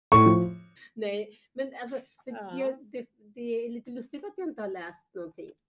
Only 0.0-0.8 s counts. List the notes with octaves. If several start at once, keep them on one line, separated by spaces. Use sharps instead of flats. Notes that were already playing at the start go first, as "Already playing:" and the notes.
A2 C#6
F3